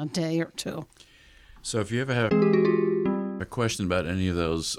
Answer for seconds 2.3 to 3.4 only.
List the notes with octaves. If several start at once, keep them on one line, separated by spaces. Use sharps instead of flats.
E3 G#3 C4 G#4
G4
F#4
F4 G4
G3 C4